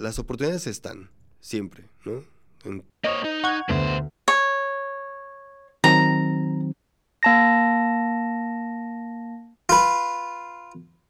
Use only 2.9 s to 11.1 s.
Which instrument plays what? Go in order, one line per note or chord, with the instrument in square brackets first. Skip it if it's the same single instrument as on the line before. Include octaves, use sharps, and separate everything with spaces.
[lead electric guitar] A#3 C#5 [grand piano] C5 F7 [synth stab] D#5
[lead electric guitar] D#4
[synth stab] F#5 G#6 [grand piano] C#6
[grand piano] D2 D3 B3 [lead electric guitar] B2 C5
[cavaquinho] C#5
[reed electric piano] D#3 F#3 C4 [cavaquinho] A#5
[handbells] A#3 A5 A#6
[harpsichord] F4 B4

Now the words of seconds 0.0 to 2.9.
Las oportunidades están, siempre, ¿no?